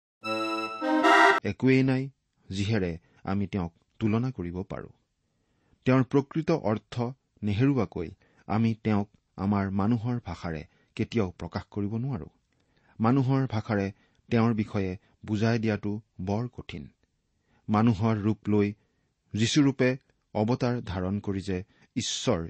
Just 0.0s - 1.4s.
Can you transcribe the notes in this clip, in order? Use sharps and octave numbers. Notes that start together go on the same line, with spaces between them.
A2 E6
C4 D#4
E4 G4 E5 F5 A#5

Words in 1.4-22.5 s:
একোৱেই নাই যিহেৰে আমি তেওঁক তুলনা কৰিব পাৰোঁ। তেওঁৰ প্ৰকৃত অৰ্থ নেহেৰুৱাকৈ আমি তেওঁক আমাৰ মানুহৰ ভাষাৰে কেতিয়াও প্ৰকাশ কৰিব নোৱাৰো। মানুহৰ ভাষাৰে তেওঁৰ বিষয়ে বুজাই দিয়াটো বৰ কঠিন। মানুহৰ ৰূপ লৈ যীশুৰূপে অৱতাৰ ধাৰণ কৰি যে ঈশ্বৰ